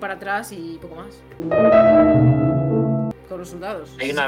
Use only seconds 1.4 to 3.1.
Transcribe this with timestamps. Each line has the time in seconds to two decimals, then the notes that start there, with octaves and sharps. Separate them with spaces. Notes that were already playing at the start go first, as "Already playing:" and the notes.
Already playing: E3
1.51 D#5
1.58 A3
1.72 E5
1.86 D#2
1.93 E5
2.14 C#3
2.42 E3
2.70 A3